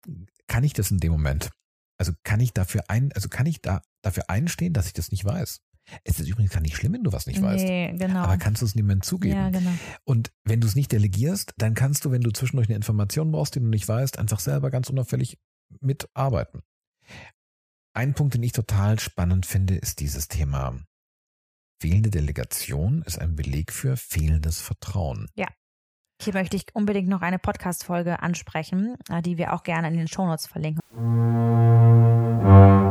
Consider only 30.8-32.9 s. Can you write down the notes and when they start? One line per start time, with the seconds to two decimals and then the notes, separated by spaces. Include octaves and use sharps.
30.94 A#2
32.39 G2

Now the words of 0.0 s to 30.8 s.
kann ich das in dem Moment? Also kann ich dafür ein, also kann ich da dafür einstehen, dass ich das nicht weiß? Es ist übrigens gar nicht schlimm, wenn du was nicht nee, weißt. Genau. Aber kannst du es niemandem zugeben. Ja, genau. Und wenn du es nicht delegierst, dann kannst du, wenn du zwischendurch eine Information brauchst, die du nicht weißt, einfach selber ganz unauffällig mitarbeiten. Ein Punkt, den ich total spannend finde, ist dieses Thema. Fehlende Delegation ist ein Beleg für fehlendes Vertrauen. Ja. Hier möchte ich unbedingt noch eine Podcast-Folge ansprechen, äh, die wir auch gerne in den Shownotes verlinken.